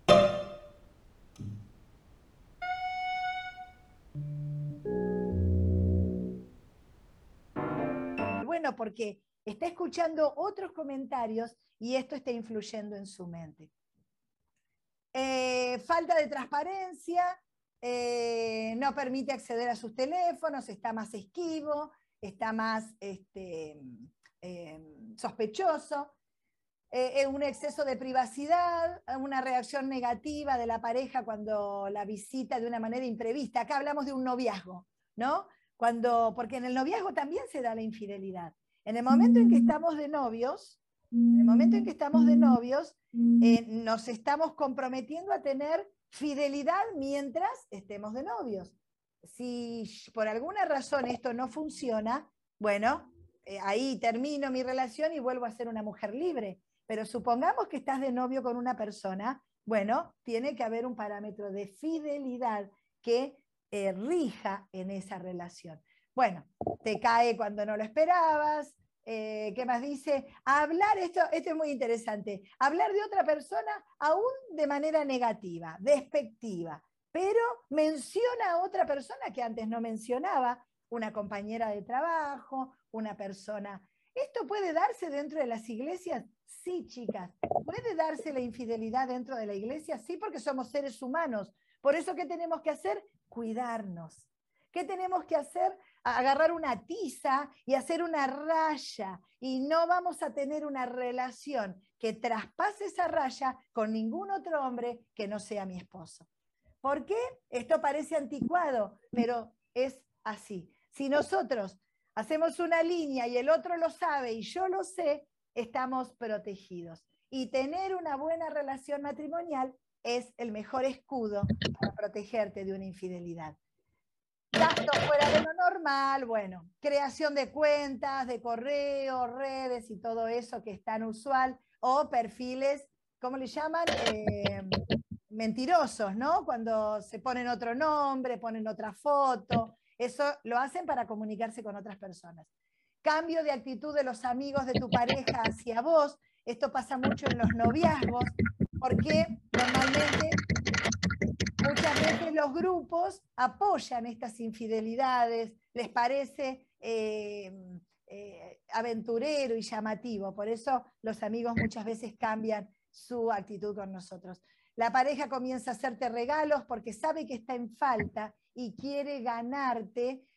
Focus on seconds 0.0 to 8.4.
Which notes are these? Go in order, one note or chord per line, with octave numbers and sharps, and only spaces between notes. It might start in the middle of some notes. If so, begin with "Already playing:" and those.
F4 C5 D5 D#5
F#5
D3
B1 G#4
F2
D2 B2 D3 D#3
C4 F4 A4 D5
G2 A3 D4 E7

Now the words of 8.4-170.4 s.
Bueno, porque está escuchando otros comentarios y esto está influyendo en su mente. Eh, falta de transparencia, eh, no permite acceder a sus teléfonos, está más esquivo, está más este, em, sospechoso, eh, un exceso de privacidad, una reacción negativa de la pareja cuando la visita de una manera imprevista. Acá hablamos de un noviazgo, ¿no? Cuando, porque en el noviazgo también se da la infidelidad. En el momento en que estamos de novios, en el momento en que estamos de novios, eh, nos estamos comprometiendo a tener fidelidad mientras estemos de novios. Si por alguna razón esto no funciona, bueno, eh, ahí termino mi relación y vuelvo a ser una mujer libre. Pero supongamos que estás de novio con una persona, bueno, tiene que haber un parámetro de fidelidad que eh, rija en esa relación. Bueno, te cae cuando no lo esperabas, eh, ¿qué más dice? Hablar, esto, esto es muy interesante, hablar de otra persona aún de manera negativa, despectiva, pero menciona a otra persona que antes no mencionaba, una compañera de trabajo, una persona. ¿Esto puede darse dentro de las iglesias? Sí, chicas. ¿Puede darse la infidelidad dentro de la iglesia? Sí, porque somos seres humanos. Por eso, ¿qué tenemos que hacer? Cuidarnos. ¿Qué tenemos que hacer? Agarrar una tiza y hacer una raya. Y no vamos a tener una relación que traspase esa raya con ningún otro hombre que no sea mi esposo. ¿Por qué? Esto parece anticuado, pero es así. Si nosotros hacemos una línea y el otro lo sabe y yo lo sé, estamos protegidos. Y tener una buena relación matrimonial es el mejor escudo para protegerte de una infidelidad. Gastos fuera de lo normal, bueno, creación de cuentas, de correo, redes y todo eso que es tan usual, o perfiles, ¿cómo le llaman? Eh, mentirosos, ¿no? Cuando se ponen otro nombre, ponen otra foto, eso lo hacen para comunicarse con otras personas. Cambio de actitud de los amigos de tu pareja hacia vos, esto pasa mucho en los noviazgos, porque normalmente muchas veces los grupos apoyan estas infidelidades, les parece eh, eh, aventurero y llamativo, por eso los amigos muchas veces cambian su actitud con nosotros. La pareja comienza a hacerte regalos porque sabe que está en falta y quiere ganarte,